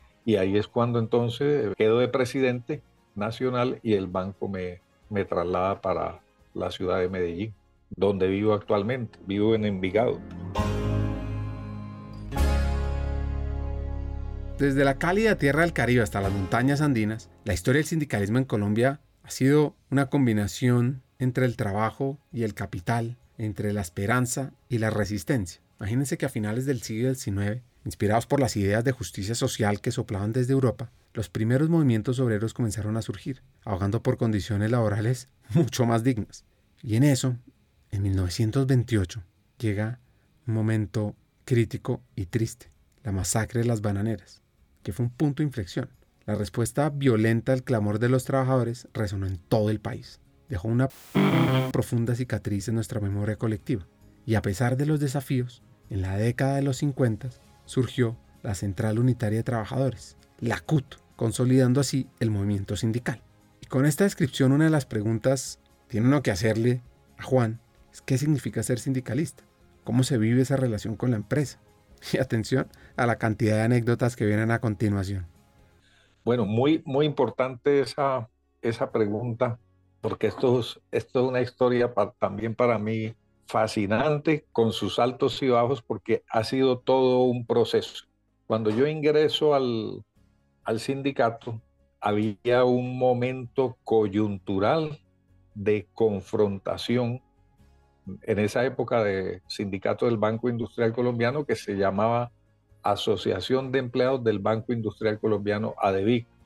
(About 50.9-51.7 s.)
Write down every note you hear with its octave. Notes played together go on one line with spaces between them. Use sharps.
D3 G3
C3 E3
C3